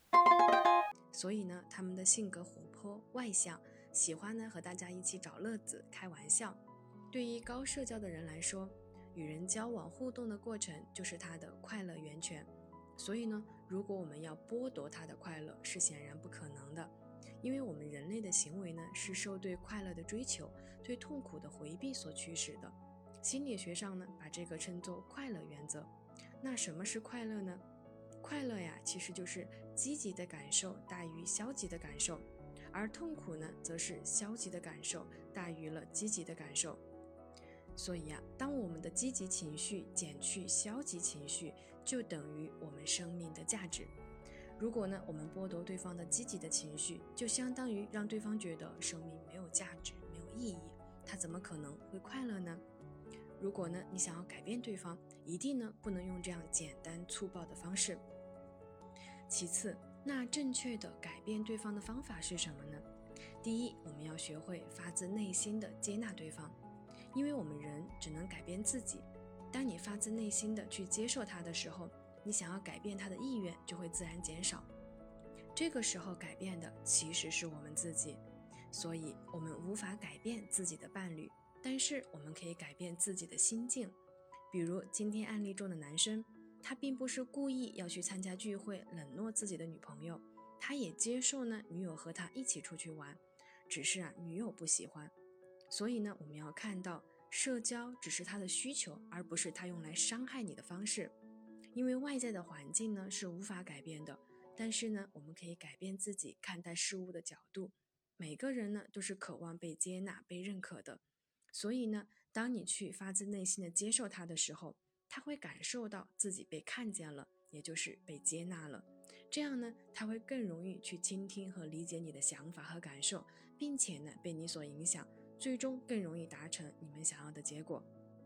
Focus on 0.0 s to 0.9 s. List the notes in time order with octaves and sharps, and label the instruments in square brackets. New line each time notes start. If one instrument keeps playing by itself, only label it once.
[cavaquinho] F4 C6
C6
F4
G#5
D#5 G5
F4 G#5